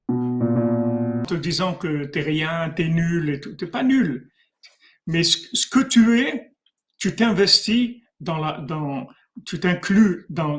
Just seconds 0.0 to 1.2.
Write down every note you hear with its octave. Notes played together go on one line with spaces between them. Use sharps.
B2
A#2
A#2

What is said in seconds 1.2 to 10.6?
te disant que t'es rien, t'es nul et tout. T'es pas nul. Mais ce, que tu es, tu t'investis dans la, dans, tu t'inclus dans,